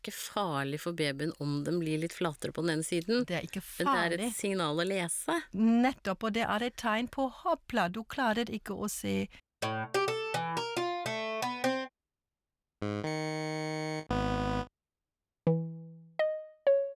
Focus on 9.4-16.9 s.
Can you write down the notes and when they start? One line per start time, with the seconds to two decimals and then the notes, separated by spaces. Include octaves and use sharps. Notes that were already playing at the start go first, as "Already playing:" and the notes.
9.62 A2
9.94 G4
10.08 A4
10.34 E3
10.57 A#4
10.77 F4
11.06 A3
11.42 B3
11.64 C4
12.82 G#2
13.04 D#3 C#7
14.09 G#1 B3
15.47 E3
16.19 D#5
16.67 C#5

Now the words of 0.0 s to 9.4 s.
ikke farlig for babyen om den blir litt flatere på den ene siden. Det er ikke Men det er et signal å lese. Nettopp, og det er et tegn på hoppla, du klarer ikke å se